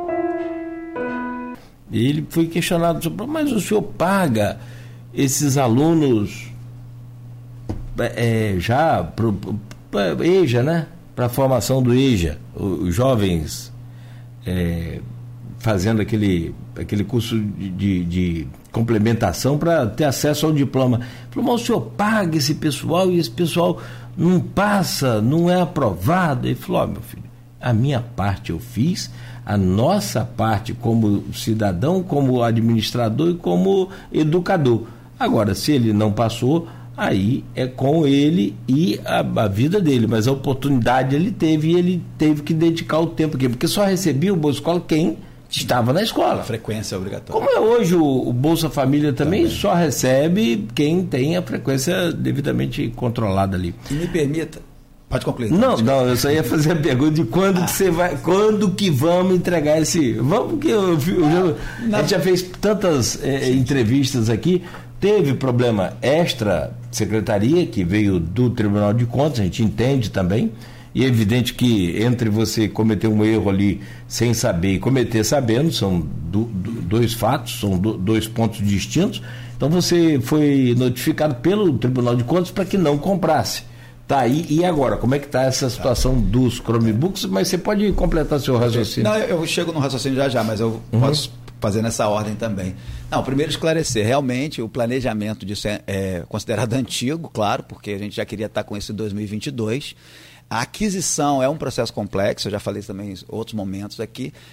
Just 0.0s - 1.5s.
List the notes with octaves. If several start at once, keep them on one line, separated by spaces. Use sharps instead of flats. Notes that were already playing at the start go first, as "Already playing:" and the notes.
Already playing: F4 F5
E4 E5
B3 B4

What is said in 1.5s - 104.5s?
E ele foi questionado sobre, mas o senhor paga esses alunos é, já pro, EJA, né? Para a formação do EJA, os jovens é, fazendo aquele, aquele curso de, de, de complementação para ter acesso ao diploma. Falou, mas o senhor paga esse pessoal e esse pessoal não passa, não é aprovado. Ele falou, oh, meu filho, a minha parte eu fiz, a nossa parte como cidadão, como administrador e como educador. Agora, se ele não passou, aí é com ele e a, a, vida dele, mas a oportunidade ele teve e ele teve que dedicar o tempo aqui, porque só recebia o Bolsa Escola quem estava na escola. A frequência obrigatória. Como é hoje o, o Bolsa Família também, também, só recebe quem tem a frequência devidamente controlada ali. E me permita, Pode concluir. Não, não, eu só ia fazer a pergunta de quando ah. que você vai, quando que vamos entregar esse. Vamos, porque eu, eu já, a gente já fez tantas é, entrevistas aqui, teve problema extra secretaria, que veio do Tribunal de Contas, a gente entende também, e é evidente que entre você cometer um erro ali sem saber e cometer sabendo, são do, do, dois fatos, são do, dois pontos distintos. Então você foi notificado pelo Tribunal de Contas para que não comprasse. Tá, e, e agora, como é que está essa situação dos Chromebooks? Mas você pode completar seu raciocínio. Não, eu chego no raciocínio já já, mas eu uhum. posso fazer nessa ordem também. Não, primeiro esclarecer, realmente o planejamento disso é, é, considerado antigo, claro, porque a gente já queria estar com esse 2022. A aquisição é um processo complexo, eu já falei também em outros momentos aqui,